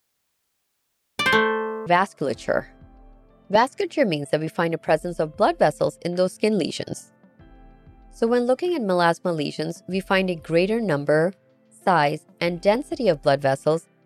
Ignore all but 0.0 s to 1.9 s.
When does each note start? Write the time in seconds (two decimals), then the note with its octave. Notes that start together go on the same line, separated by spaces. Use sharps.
1.19 D5
1.26 C5
1.32 A3